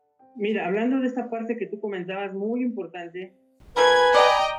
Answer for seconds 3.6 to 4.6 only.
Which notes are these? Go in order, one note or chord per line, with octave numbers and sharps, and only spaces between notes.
F3 A3 A#4 B4 G#5 B5 G#6
D5 D#5 G5 A#5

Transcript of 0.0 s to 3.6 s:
mira, hablando de esta parte que tú comentabas, muy importante,